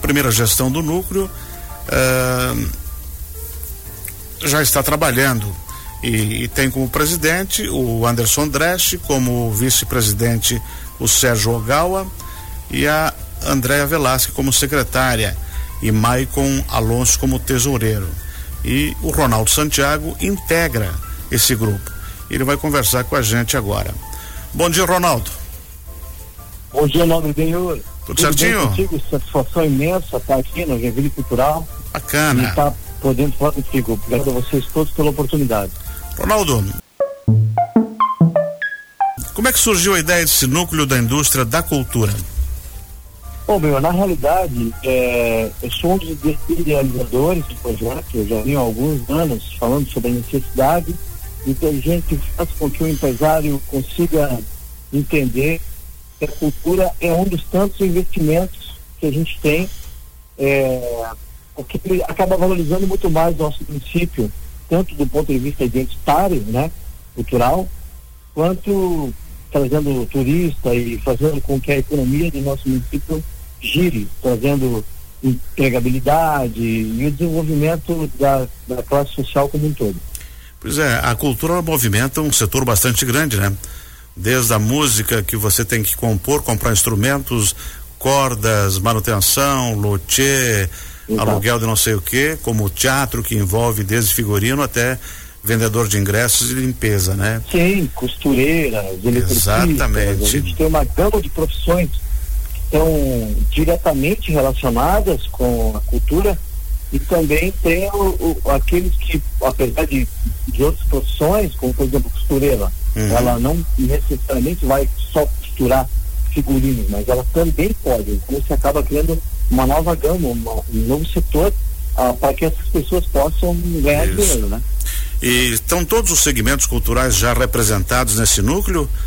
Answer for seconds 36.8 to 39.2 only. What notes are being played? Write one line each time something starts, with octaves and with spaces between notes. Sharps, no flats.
C#5
A2
F5
A3
C6
E3
D5
G#6
G5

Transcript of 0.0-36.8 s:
primeira gestão do núcleo uh, já está trabalhando e, e, tem como presidente o Anderson Dresch, como vice-presidente o Sérgio Ogawa e a Andréa Velasque como secretária e Maicon Alonso como tesoureiro. E o Ronaldo Santiago integra esse grupo. Ele vai conversar com a gente agora. Bom dia, Ronaldo. Bom dia, nobre Benhur. Tudo, Tudo certinho? Contigo, satisfação imensa estar aqui no Joinville Cultural. Bacana. E estar tá podendo falar contigo. Obrigado a vocês todos pela oportunidade. Ronaldo,